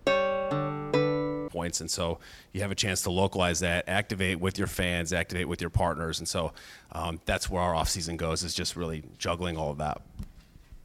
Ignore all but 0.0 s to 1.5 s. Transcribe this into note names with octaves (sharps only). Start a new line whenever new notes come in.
G3 C#5
D3
D3 B4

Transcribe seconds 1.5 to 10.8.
points, and so you have a chance to localize that, activate with your fans, activate with your partners, and so um, that's where our off season goes is just really juggling all of that.